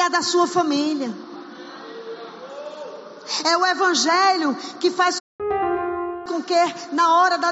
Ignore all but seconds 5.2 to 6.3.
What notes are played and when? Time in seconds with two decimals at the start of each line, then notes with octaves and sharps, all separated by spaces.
5.40 G#4
5.51 G4
5.62 F4
5.77 F4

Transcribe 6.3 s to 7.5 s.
com que, na hora da